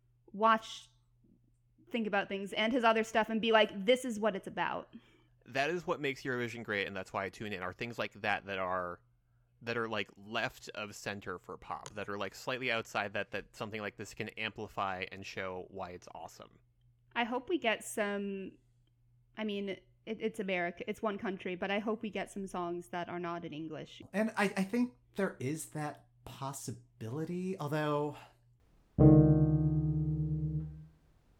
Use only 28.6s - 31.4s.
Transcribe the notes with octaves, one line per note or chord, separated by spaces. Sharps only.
C#2 D3 D#3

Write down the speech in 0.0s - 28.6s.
watch think about things and his other stuff and be like this is what it's about. That is what makes Eurovision great, and that's why I tune in. Are things like that that are that are like left of center for pop, that are like slightly outside that that something like this can amplify and show why it's awesome. I hope we get some I mean it, it's America, it's one country, but I hope we get some songs that are not in English. And I, I think there is that possibility, although,